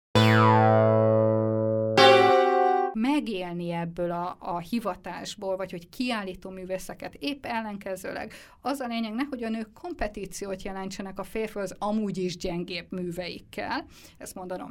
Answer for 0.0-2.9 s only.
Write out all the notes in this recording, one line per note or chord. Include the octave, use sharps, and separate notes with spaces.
A2 B4
C4 F#4 G4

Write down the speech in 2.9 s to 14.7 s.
megélni ebből a, a hivatásból, vagy hogy kiállító művészeket, épp ellenkezőleg. Az a lényeg, nehogy a nők kompetíciót jelentsenek a férfi az amúgy is gyengébb műveikkel, ezt mondanom